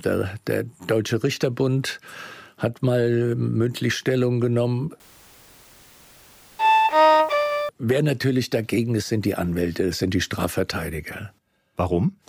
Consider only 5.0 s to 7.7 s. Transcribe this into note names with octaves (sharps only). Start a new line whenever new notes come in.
A5
D#4
D5